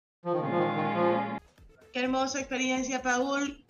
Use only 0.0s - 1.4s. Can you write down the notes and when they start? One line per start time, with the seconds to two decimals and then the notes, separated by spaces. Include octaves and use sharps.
0.25 F3
0.33 D#3
0.40 A#2 C#3 G#3 C#4 F4
0.51 F3
0.58 D#3
0.76 D#3
0.95 F3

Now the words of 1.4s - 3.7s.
Qué hermosa experiencia, Paul.